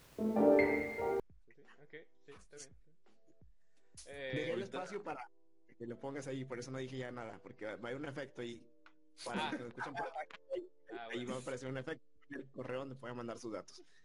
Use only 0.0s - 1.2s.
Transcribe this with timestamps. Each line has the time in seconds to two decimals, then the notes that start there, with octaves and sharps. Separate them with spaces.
0.18 A3
0.36 D4 G4 A4 A#4 D5 G5
0.59 C7
0.98 G4 A#4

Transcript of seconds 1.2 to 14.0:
sí, sí, ok, sí, está bien. Eh, Dejé el espacio para que lo pongas ahí, por eso no dije ya nada, porque va a haber un efecto ahí. Para Ah. los que nos escuchan por acá, ah, ahí bueno. va a aparecer un efecto en el correo donde pueden mandar sus datos.